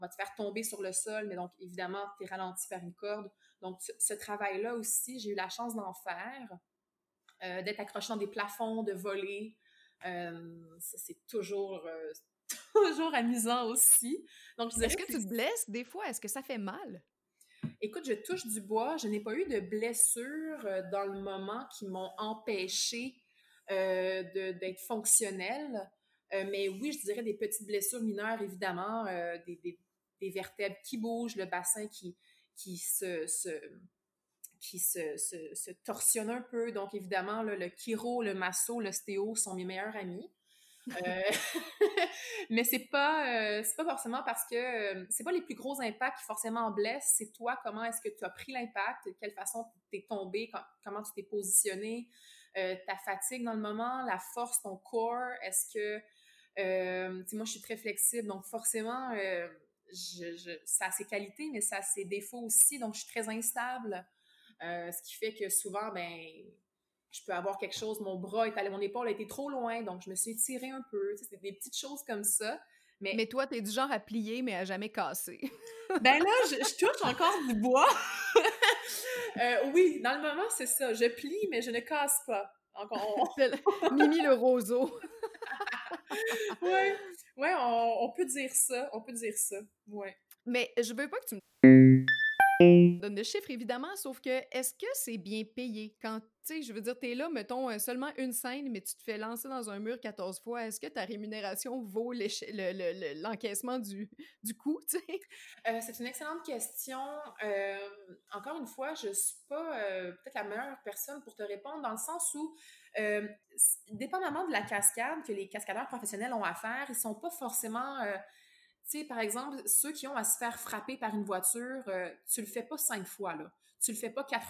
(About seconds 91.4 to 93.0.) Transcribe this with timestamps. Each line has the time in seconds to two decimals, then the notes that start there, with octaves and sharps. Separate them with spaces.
91.64 C3
92.08 A6
92.40 G5
92.60 F3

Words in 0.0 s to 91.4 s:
va te faire tomber sur le sol, mais donc évidemment, tu es ralenti par une corde. Donc, ce, travail-là aussi, j'ai eu la chance d'en faire, euh, d'être accroché dans des plafonds, de voler. C'est toujours, toujours amusant aussi. Donc, Est-ce que, tu te blesses des fois? Est-ce que ça fait mal? Écoute, je touche du bois. Je n'ai pas eu de blessures dans le moment qui m'ont empêché d'être fonctionnelle. mais oui, je dirais des petites blessures mineures, évidemment, des, des vertèbres qui bougent, le bassin qui, qui se, qui se, se, torsionne un peu. Donc, évidemment, le chiro, le masso, l'ostéo sont mes meilleurs amis. Euh, mais c'est pas euh, c'est pas forcément parce que euh, c'est pas les plus gros impacts qui forcément blessent, c'est toi comment est-ce que tu as pris l'impact, de quelle façon tu es tombé, comment tu t'es positionné, euh, ta fatigue dans le moment, la force, ton corps, est-ce que tu moi je suis très flexible donc forcément je, ça a ses qualités, mais ça a ses défauts aussi. Donc, je suis très instable. Euh, ce qui fait que souvent, ben, je peux avoir quelque chose, mon bras est allé, mon épaule a été trop loin, donc je me suis étirée un peu. c'est des petites choses comme ça. Mais, mais toi, t'es du genre à plier, mais à jamais casser. ben là, je, touche encore du bois. Euh, oui, dans le moment, c'est ça. Je plie, mais je ne casse pas. Encore. Mimi le roseau. ouais, ouais, on, peut dire ça, on peut dire ça, ouais. Mais je veux pas que tu me